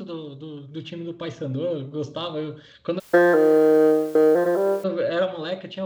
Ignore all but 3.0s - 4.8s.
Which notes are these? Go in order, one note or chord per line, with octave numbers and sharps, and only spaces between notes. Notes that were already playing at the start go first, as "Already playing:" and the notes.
F3
D#3
D#3
F3
F3
G3